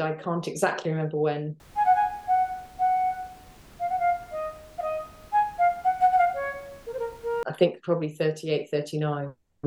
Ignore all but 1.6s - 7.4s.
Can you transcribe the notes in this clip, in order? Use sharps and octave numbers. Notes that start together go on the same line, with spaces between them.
G#5
F#5
G#5
F#5
F#5
F5
F#5
F5
D#5
F5
D#5
G#5
F5
F#5
F#5
F#5
F5
C#5
A#4
C5
A#4
A#4